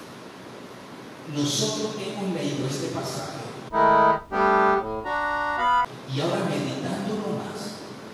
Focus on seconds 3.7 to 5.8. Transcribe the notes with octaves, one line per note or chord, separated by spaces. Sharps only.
D#3 G#3 A3 D#4 E4
G3 A3 B3 D4 G4
A2
D4 F#4 A#5
B3 F5 B5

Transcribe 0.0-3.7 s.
Nosotros hemos leído este pasaje